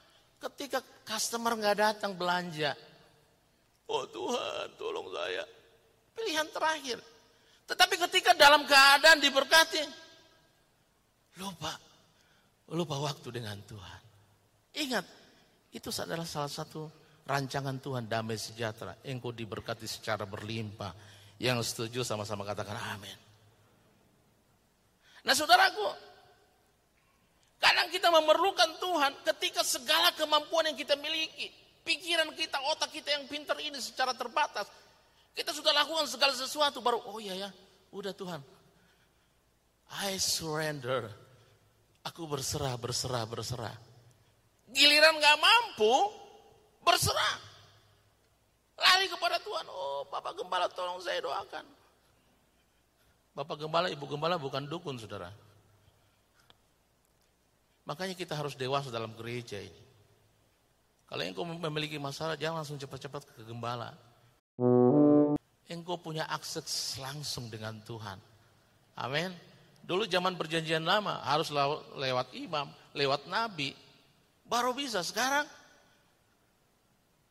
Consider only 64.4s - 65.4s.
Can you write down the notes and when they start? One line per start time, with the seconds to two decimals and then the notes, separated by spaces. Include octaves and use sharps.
64.60 B2
64.91 D3